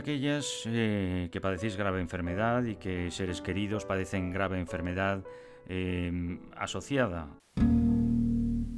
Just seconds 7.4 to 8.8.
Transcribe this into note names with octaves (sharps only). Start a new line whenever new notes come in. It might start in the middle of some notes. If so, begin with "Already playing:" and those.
D#1 A#3